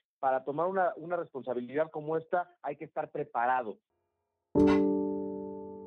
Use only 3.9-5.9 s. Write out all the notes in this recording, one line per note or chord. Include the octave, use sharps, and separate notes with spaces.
G3 D4 A4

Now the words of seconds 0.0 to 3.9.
para tomar una, una responsabilidad como esta hay que estar preparado.